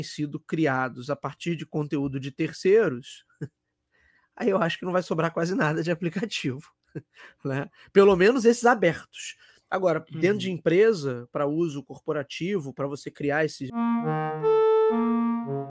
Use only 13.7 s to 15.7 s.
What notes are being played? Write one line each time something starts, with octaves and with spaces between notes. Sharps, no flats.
A#3
D#3
A4
A#3
C#3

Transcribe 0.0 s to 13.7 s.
sido criados a partir de conteúdo de terceiros, aí eu acho que não vai sobrar quase nada de aplicativo. Né? Pelo menos esses abertos. Agora, uhum. dentro de uhum. empresa, para uso corporativo, para você criar esses